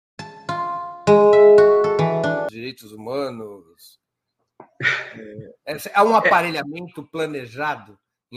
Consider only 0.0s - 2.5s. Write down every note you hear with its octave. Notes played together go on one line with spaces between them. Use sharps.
A5
F4
G#3
E5
F#4
A4
E3
D4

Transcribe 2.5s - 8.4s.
Direitos Humanos. É, há um aparelhamento planejado em